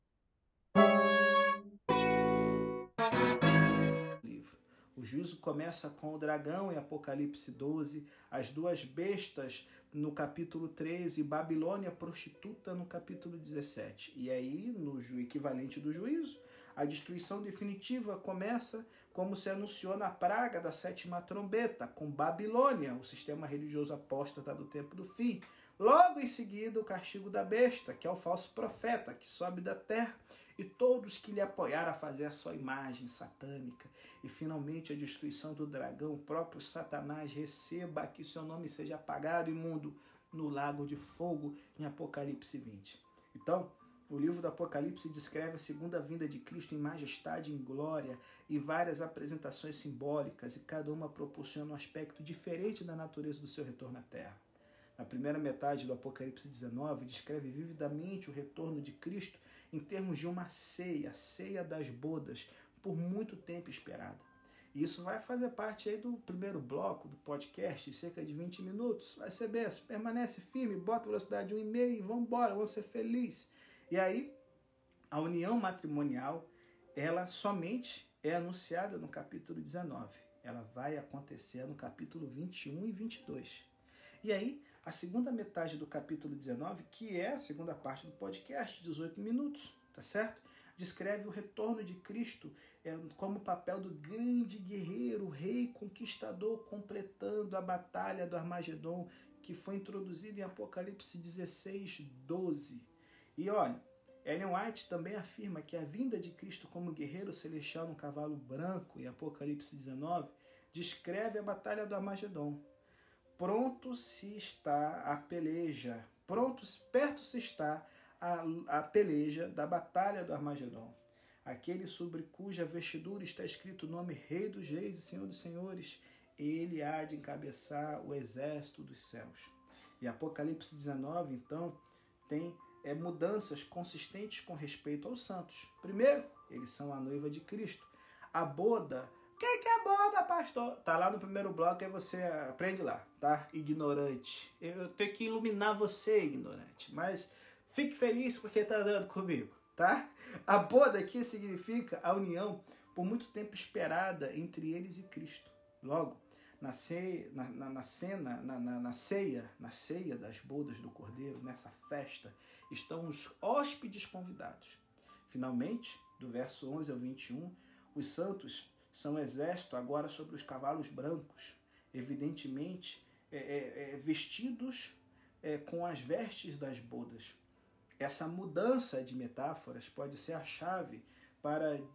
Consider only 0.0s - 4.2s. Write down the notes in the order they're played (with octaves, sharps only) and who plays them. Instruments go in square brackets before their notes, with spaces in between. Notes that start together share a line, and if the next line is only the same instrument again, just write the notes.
[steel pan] G3 G#3 E5 [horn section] C#5
[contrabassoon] A1 [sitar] F#4 B4
[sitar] A3
[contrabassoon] F1 [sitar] A#2
[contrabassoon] G#1 [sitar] D#3 C#5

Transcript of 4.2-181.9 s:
livro. O juízo começa com o dragão em Apocalipse 12, as duas bestas no capítulo 13, Babilônia prostituta no capítulo 17. E aí, no equivalente do juízo, a destruição definitiva começa como se anunciou na praga da sétima trombeta, com Babilônia, o sistema religioso apóstata do tempo do fim. Logo em seguida, o castigo da besta, que é o falso profeta que sobe da terra, e todos que lhe apoiaram a fazer a sua imagem satânica. E finalmente a destruição do dragão, o próprio Satanás receba que seu nome seja apagado imundo no lago de fogo em Apocalipse 20. Então, o livro do Apocalipse descreve a segunda vinda de Cristo em majestade e em glória e várias apresentações simbólicas, e cada uma proporciona um aspecto diferente da natureza do seu retorno à Terra. Na primeira metade do Apocalipse 19, descreve vividamente o retorno de Cristo em termos de uma ceia, a ceia das bodas, por muito tempo esperada. E isso vai fazer parte aí do primeiro bloco do podcast, cerca de 20 minutos. Vai ser benção. Permanece firme, bota velocidade 1,5 e vamos embora, vamos ser felizes. E aí, a união matrimonial, ela somente é anunciada no capítulo 19. Ela vai acontecer no capítulo 21 e 22. E aí, a segunda metade do capítulo 19, que é a segunda parte do podcast, 18 minutos, tá certo? Descreve o retorno de Cristo é, como papel do grande guerreiro, rei conquistador, completando a batalha do Armagedon, que foi introduzida em Apocalipse 16, 12. E olha, Ellen White também afirma que a vinda de Cristo como guerreiro celestial no cavalo branco, em Apocalipse 19, descreve a batalha do Armagedon. Pronto se está a peleja, pronto, perto se está a, a peleja da batalha do Armagedon. Aquele sobre cuja vestidura está escrito o nome Rei dos Reis e Senhor dos Senhores, ele há de encabeçar o exército dos céus. E Apocalipse 19, então, tem é, mudanças consistentes com respeito aos santos. Primeiro, eles são a noiva de Cristo. A boda. Que, que é boda, pastor? Tá lá no primeiro bloco, aí você aprende lá, tá? Ignorante. Eu tenho que iluminar você, ignorante. Mas fique feliz porque tá andando comigo, tá? A boda aqui significa a união por muito tempo esperada entre eles e Cristo. Logo, na, ceia, na, na, na cena, na, na, na, ceia, na ceia das bodas do Cordeiro, nessa festa, estão os hóspedes convidados. Finalmente, do verso 11 ao 21, os santos são exército agora sobre os cavalos brancos, evidentemente é, é, é, vestidos é, com as vestes das bodas. Essa mudança de metáforas pode ser a chave para